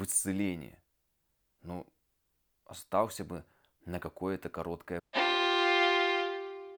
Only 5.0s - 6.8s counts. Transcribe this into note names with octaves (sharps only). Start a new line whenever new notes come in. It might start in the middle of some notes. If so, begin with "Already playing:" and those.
F4 G4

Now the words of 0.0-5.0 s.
исцелении. Ну, остался бы на какое-то короткое